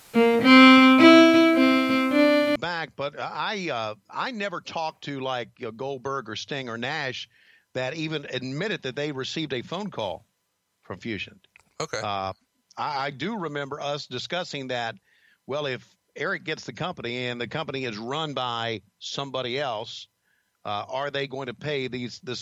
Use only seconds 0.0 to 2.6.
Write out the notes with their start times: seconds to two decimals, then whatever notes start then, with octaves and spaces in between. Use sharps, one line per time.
0.14 A#3
0.43 C4
0.99 E4
1.55 C4
2.12 D4